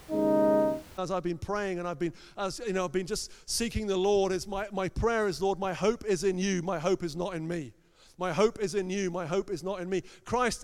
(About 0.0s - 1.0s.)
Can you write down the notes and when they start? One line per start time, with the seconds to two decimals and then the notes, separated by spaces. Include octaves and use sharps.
0.10 D#2 C#3 G#3 D#4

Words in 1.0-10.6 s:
as I've been praying and I've been, as you know, I've been just seeking the Lord, is my, my prayer is, Lord, my hope is in you. My hope is not in me. My hope is in you. My hope is not in me. Christ